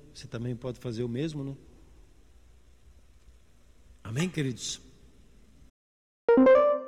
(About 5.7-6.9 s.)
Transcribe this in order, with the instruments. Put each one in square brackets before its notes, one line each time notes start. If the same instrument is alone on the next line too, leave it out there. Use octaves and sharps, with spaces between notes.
[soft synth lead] A#4
C4
C5
D5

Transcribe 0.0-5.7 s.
Você também pode fazer o mesmo, não? Amém, queridos?